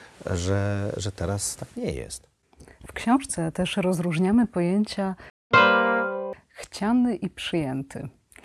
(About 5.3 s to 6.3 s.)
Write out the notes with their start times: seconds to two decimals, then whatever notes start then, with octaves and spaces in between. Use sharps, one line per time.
5.53 G3 A#3 B4 C5 F6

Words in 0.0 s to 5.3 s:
że, że teraz tak nie jest. W książce też rozróżniamy pojęcia